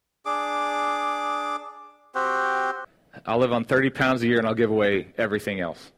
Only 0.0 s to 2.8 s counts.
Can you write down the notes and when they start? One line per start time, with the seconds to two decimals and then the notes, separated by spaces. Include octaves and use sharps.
0.26 D4 G#4 D6
2.15 C4 F#4 G4